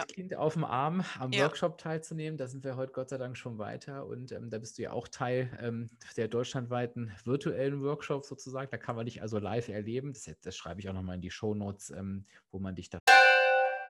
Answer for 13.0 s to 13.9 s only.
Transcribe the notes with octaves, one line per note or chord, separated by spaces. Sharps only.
C5 D5 F#5 G5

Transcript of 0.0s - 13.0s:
Kind auf dem Arm am ja. Workshop teilzunehmen. Da sind wir heute Gott sei Dank schon weiter und ähm, da bist du ja auch Teil ähm, der deutschlandweiten virtuellen Workshops sozusagen. Da kann man dich also live erleben. Das, das schreibe ich auch nochmal in die Show Notes, ähm, wo man dich da